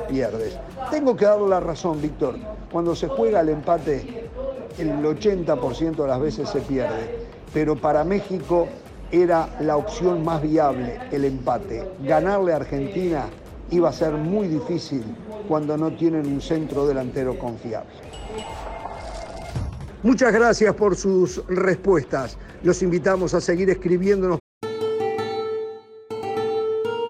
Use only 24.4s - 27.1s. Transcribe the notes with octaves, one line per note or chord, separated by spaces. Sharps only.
A4
A4
G4
A4
A4
G4
A4
A#4